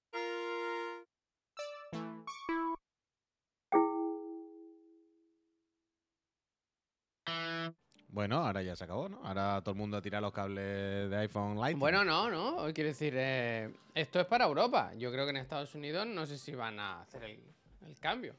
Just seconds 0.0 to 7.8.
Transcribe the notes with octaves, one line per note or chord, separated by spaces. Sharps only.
F4 A#4
D5 E6
E3 A3
C#6 D6
E4
E4 G#4 G5
E3